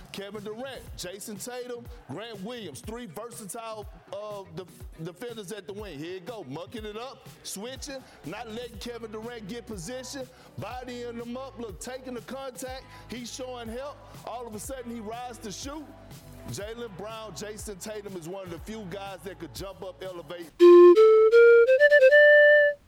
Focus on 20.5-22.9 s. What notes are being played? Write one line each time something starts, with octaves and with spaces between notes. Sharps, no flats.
F4
A4
A#4
C5
D5
D5
C5
D5